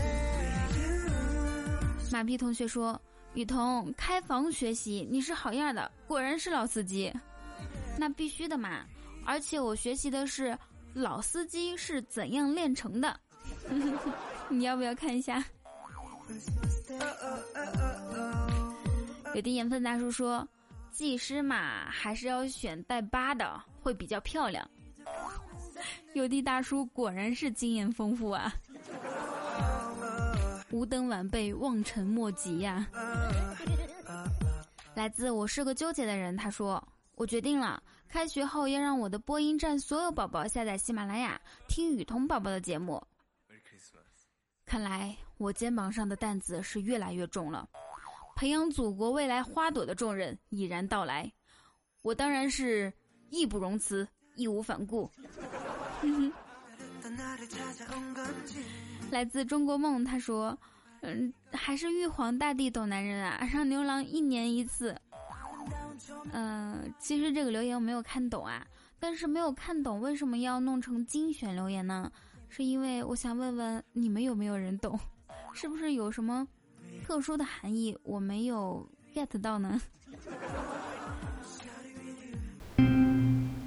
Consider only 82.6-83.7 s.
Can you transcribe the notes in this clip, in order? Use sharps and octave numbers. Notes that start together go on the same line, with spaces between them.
B2 C4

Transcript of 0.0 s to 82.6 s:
马屁同学说。雨桐开房学习，你是好样的，果然是老司机。那必须的嘛，而且我学习的是老司机是怎样炼成的。你要不要看一下？有的盐分大叔说，技师嘛还是要选带疤的，会比较漂亮。有的大叔果然是经验丰富啊。吾等晚辈望尘莫及呀！来自我是个纠结的人，他说：“我决定了，开学后要让我的播音站所有宝宝下载喜马拉雅，听雨桐宝宝的节目。”看来我肩膀上的担子是越来越重了，培养祖国未来花朵的重任已然到来，我当然是义不容辞，义无反顾。来自中国梦，他说：“嗯，还是玉皇大帝懂男人啊，让牛郎一年一次。”嗯，其实这个留言我没有看懂啊，但是没有看懂为什么要弄成精选留言呢？是因为我想问问你们有没有人懂，是不是有什么 特殊的含义我没有 get 到呢？